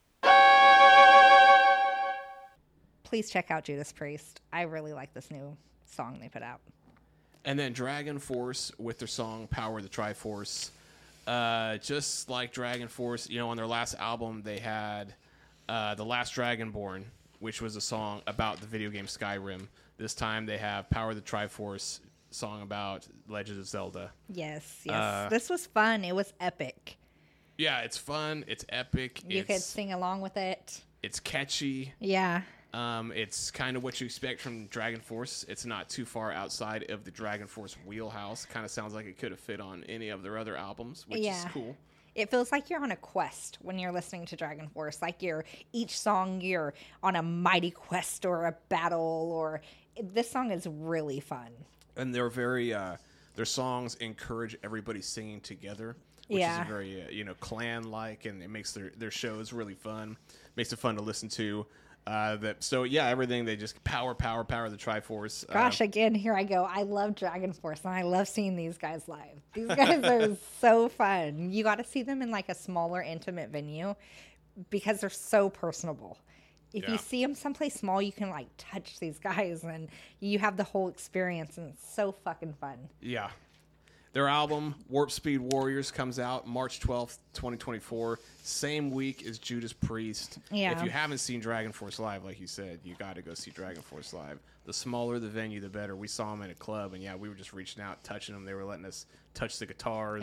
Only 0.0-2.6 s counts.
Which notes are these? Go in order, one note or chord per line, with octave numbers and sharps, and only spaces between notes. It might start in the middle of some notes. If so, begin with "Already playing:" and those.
C#5 G5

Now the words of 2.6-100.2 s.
Please check out Judas Priest. I really like this new song they put out. and then DragonForce with their song "Power of the Triforce." Uh, just like DragonForce, you know, on their last album, they had uh, "The Last Dragonborn," which was a song about the video game Skyrim. This time, they have "Power of the Triforce," song about Legend of Zelda. Yes, yes. Uh, this was fun. It was epic. Yeah, it's fun. It's epic. You it's, could sing along with it. It's catchy. Yeah. Um, it's kind of what you expect from DragonForce. It's not too far outside of the DragonForce wheelhouse. Kind of sounds like it could have fit on any of their other albums, which Yeah. is cool. It feels like you're on a quest when you're listening to DragonForce. Like you're each song you're on a mighty quest or a battle or this song is really fun. And they're very. Uh, their songs encourage everybody singing together, which Yeah. is very uh, you know clan like, and it makes their their shows really fun. Makes it fun to listen to. Uh, that so yeah, everything they just power, power, power the Triforce. Uh, Gosh, again, here I go. I love DragonForce and I love seeing these guys live. These guys are so fun. You got to see them in like a smaller, intimate venue because they're so personable. If Yeah. you see them someplace small, you can like touch these guys and you have the whole experience and it's so fucking fun. Yeah. Their album, Warp Speed Warriors, comes out March 12th, 2024. Same week as Judas Priest. Yeah. If you haven't seen DragonForce Live, like you said, you got to go see DragonForce Live. The smaller the venue, the better. We saw them in a club, and yeah, we were just reaching out, touching them. They were letting us touch the guitars.